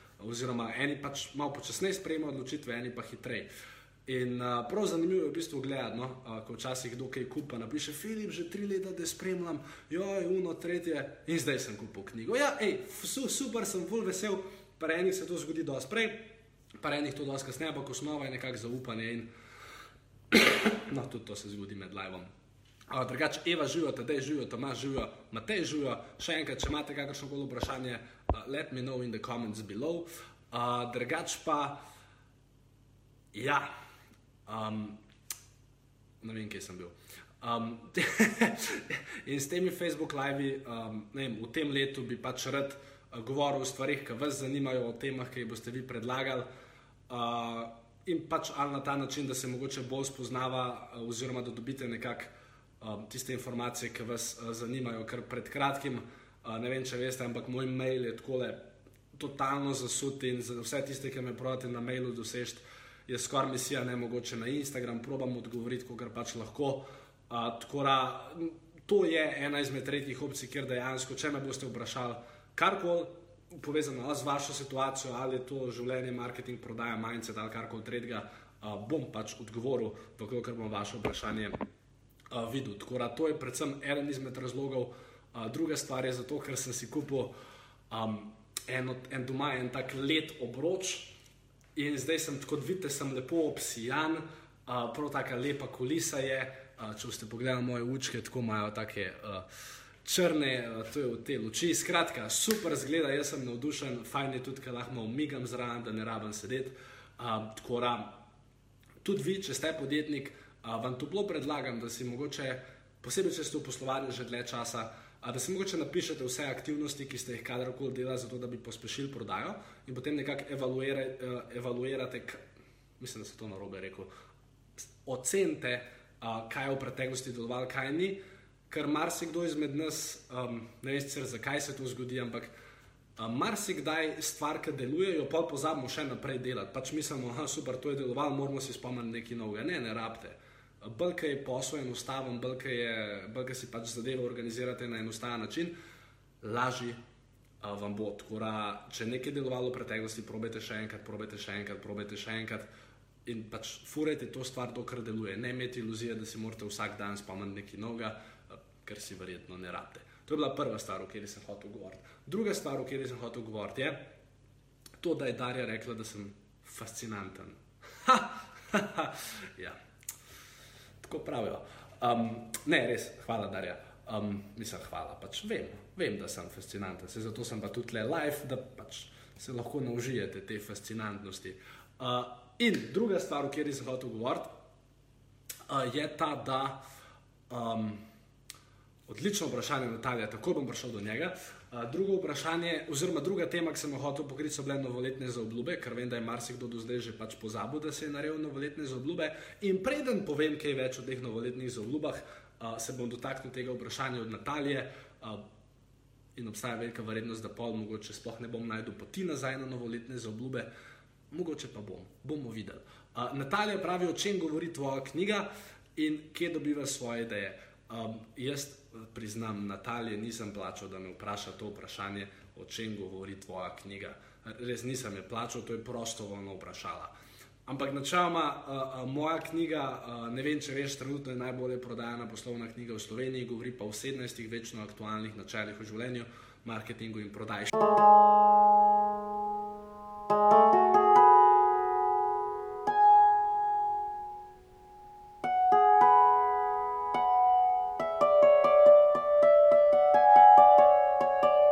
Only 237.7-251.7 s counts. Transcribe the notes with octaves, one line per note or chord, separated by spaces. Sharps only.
A3
G#3
G#3
G#3
A3
F#4
G#4
B4
G#5
F#5
G#4
B4
F#5
E5
D5
C#5
D5
D5
D5
E5
E5
F#5
G#5
F#5
D5
C#5
C#5
D5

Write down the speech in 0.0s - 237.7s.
oziroma eni pač malo počasneje sprejemajo odločitve, eni pa hitreje. In uh, prav zanimivo je v bistvu gledati, no? uh, ko včasih kdo kaj kupa, napiše Filip, že tri leta te spremljam, jo je uno, tretje in zdaj sem kupil knjigo. Ja, su, super, sem full vesel, pa enih se to zgodi dosti prej, pa enih to dosti kasneje, ampak osnova je nekako zaupanje in no, tudi to se zgodi med live. Uh, drugače, Eva živijo, tedaj živijo, Tomaš živijo, Matej živijo. Še enkrat, če imate kakršno koli vprašanje, uh, let me know in the comments below. Uh, drugače pa, ja. Um, ne vem, kje sem bil. Um, in s temi Facebook live, um, vem, v tem letu bi pač rad govoril o stvarih, ki vas zanimajo, o temah, ki jih boste vi predlagali. Uh, in pač ali na ta način, da se mogoče bolj spoznava, uh, oziroma da dobite nekako um, tiste informacije, ki vas uh, zanimajo. Ker pred kratkim, uh, ne vem, če veste, ampak moj mail je tako le totalno zasut in za vse tiste, ki me pravite na mailu dosežeti je skoraj misija ne mogoče na Instagram, probam odgovoriti, kar pač lahko. Uh, da, to je ena izmed tretjih opcij, ker dejansko, če me boste vprašali karkoli povezano z vašo situacijo, ali je to življenje, marketing, prodaja, mindset ali karkoli tretjega, uh, bom pač odgovoril, dokler bom vaše vprašanje uh, videl. Da, to je predvsem eden izmed razlogov. Uh, druga stvar je zato, ker sem si kupil um, en, en doma en tak let obroč. In zdaj sem, kot vidite, sem lepo obsijan, uh, prav tako lepa kulisa je. Uh, če boste pogledali moje učke, tako imajo take uh, črne, uh, to je v te luči. Skratka, super zgleda, jaz sem navdušen, fajn je tudi, ker lahko umigam zraven, da ne rabim sedeti. Tako da, tudi vi, če ste podjetnik, vam toplo predlagam, da si mogoče, posebej če ste v poslovanju že dlje časa, da si mogoče napišete vse aktivnosti, ki ste jih kadarkoli delali, zato da bi pospešili prodajo, in potem nekako evaluira, uh, evaluirate, mislim, da se to na robe rekel, ocenite, kaj je v preteklosti delovalo, kaj ni. Ker marsikdo izmed nas, um, ne vem sicer zakaj se to zgodi, ampak um, marsikdaj stvar, ki delujejo, pa pozabimo še naprej delati. Pač mislimo, da je super, to je delovalo, moramo si spomniti nekaj novega. Ne, ne rabite. Belka je posel enostaven, belka si pač zadeve organizirate na enostaven način, lažje uh, vam bo. Da, če nekaj je delovalo v preteklosti, probejte še enkrat, probejte še enkrat, probejte še enkrat. In pač furajte to stvar, to, kar deluje. Ne imeti iluzije, da si morate vsak dan spomniti nekaj novega, kar si verjetno ne rabite. To je bila prva stvar, o kateri sem hotel govoriti. Druga stvar, o kateri sem hotel govoriti, je to, da je Darja rekla, da sem fascinanten. Ha, ha, ha, ja tako pravijo. Um, ne, res, hvala, Darja. Um, mislim, hvala. Pač vem, vem, da sem fascinanten, se zato sem pa tudi le live, da pač se lahko naužijete te fascinantnosti. Uh, in druga stvar, o kateri sem hotel govoriti, uh, je ta, da. Um, Odlično vprašanje, Natalija, tako bom prišel do njega. Drugo vprašanje, oziroma druga tema, ki sem jo hotel pokriti, so bile novoletne zaobljube, ker vem, da je marsikdo do zdaj že pač pozabil, da se je naredil novoletne zaobljube. In preden povem kaj več o teh novoletnih zaobljubah, se bom dotaknil tega vprašanja od Natalije. In obstaja velika verjetnost, da pol mogoče sploh ne bom najdel poti nazaj na novoletne zaobljube, mogoče pa bom, bomo videli. Natalija pravi, o čem govori tvoja knjiga in kje dobiva svoje ideje. Um, jaz priznam, Natalija, nisem plačal, da me vpraša to vprašanje, o čem govori tvoja knjiga. Res nisem je plačal, to je prostovoljno vprašala. Ampak načeloma, uh, moja knjiga, uh, ne vem, če veš, trenutno je najbolje prodajana poslovna knjiga v Sloveniji, govori pa o 17 večno aktualnih načelih v življenju, marketingu in prodaji.